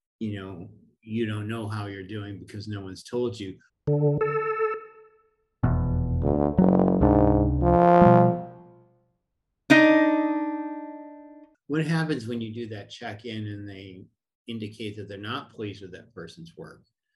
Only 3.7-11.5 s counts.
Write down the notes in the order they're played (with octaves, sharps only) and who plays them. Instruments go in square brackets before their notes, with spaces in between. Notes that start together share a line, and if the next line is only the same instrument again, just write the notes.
[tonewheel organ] D3
A4
[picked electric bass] F1 E2 B2
[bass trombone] D2
[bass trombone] F#1 [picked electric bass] F#3
[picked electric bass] C#2 C3 D4 [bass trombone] G#2
[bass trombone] F3
[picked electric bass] B2 G3
[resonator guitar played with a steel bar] D4 D#4 D#5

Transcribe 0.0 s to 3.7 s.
you know you don't know how you're doing because no one's told you.